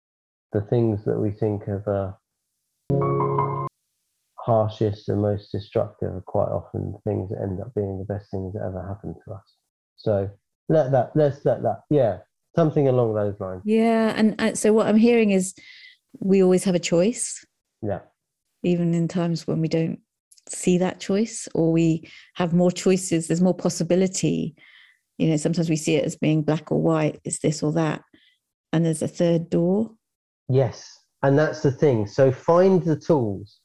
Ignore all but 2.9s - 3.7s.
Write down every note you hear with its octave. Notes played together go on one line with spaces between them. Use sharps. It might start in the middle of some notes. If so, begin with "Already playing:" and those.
Already playing: C#3 F3
C#6
C6
C6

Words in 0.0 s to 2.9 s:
the things that we think of are